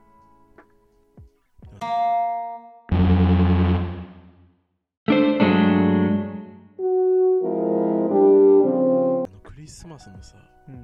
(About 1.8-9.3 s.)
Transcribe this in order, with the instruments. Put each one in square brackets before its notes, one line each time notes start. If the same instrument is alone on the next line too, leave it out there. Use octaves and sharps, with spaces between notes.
[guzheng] A#3
[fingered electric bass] F2 F#3
[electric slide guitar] A3 D4 C5
G2 F#3 G#3 A3 D4
[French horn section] F#4
F3 G#3 C4 E4 A#4
A#2 G3 D4 G4
C#3 F3 C4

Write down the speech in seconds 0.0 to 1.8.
る。